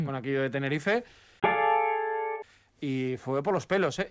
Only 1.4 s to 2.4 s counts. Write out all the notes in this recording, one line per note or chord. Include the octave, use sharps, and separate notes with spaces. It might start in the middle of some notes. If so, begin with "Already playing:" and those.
G#4 A4 D5 F5 A5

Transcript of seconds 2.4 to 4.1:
Y fue por los pelos, ¿eh?